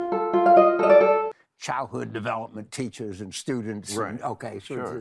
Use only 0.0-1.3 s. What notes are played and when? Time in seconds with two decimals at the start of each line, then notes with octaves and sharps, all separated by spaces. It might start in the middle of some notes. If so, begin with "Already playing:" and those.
Already playing: F4
0.12 A4
0.33 F4
0.46 F5
0.56 F4 D#5
0.79 A4 D#5
0.90 D5
1.01 A4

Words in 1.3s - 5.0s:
childhood development teachers and students. and- Right. okay, so Sure.